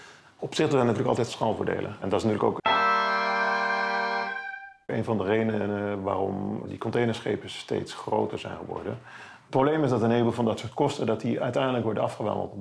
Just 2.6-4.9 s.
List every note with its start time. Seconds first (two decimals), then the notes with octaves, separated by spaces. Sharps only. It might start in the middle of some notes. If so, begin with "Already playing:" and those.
2.66 G3 A#3 E5 G5 A5 C6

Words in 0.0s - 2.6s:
Op zich zijn er natuurlijk altijd schaalvoordelen. En dat is natuurlijk ook